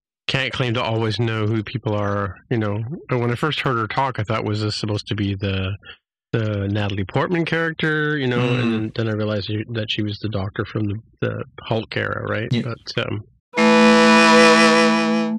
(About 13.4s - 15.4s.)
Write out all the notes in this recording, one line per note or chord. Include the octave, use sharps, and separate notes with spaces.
E3 A3 B4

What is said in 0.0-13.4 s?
can't claim to always know who people are. You know, when I first heard her talk, I thought was this supposed to be the the Natalie Portman character, you know, mm. and then I realized that she was the Doctor from the, the Hulk era, right? Yeah. But um,